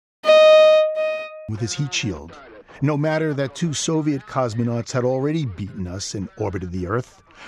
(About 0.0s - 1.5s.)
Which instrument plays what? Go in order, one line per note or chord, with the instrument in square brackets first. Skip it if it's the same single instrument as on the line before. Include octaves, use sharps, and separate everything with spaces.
[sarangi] D#5
D#5